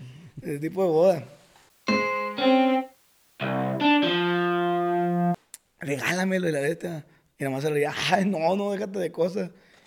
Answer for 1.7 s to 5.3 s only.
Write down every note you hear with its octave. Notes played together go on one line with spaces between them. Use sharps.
G#3 C5
C4 C#4
C2
D4
F3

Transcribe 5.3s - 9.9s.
Regálamelo y la bestia. Y nada más se reía, ay, no, no, déjate de cosas.